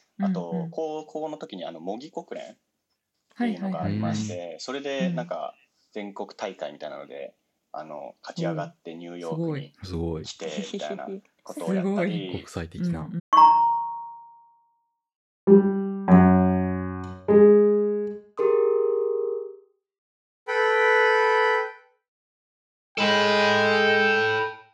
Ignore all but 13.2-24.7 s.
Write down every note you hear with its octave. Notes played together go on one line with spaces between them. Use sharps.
A#5 C#6
G3
F#2
G#3
G4 G#4 A#4 C6 D#6
A4 B4 G5 B5
G#3 A4 G5 B5